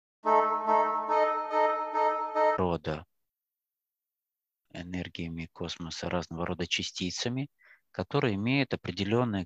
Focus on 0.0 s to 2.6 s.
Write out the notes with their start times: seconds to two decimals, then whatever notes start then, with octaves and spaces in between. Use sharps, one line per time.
0.25 A3 D#4 A4
0.66 A3 D#4 A4
1.08 D#4 A4 D#5
1.50 D#4 A4 D#5
1.93 D#4 A4 D#5
2.35 D#4 A4 D#5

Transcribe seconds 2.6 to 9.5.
рода энергиями космоса, разного рода частицами, которые имеют определенный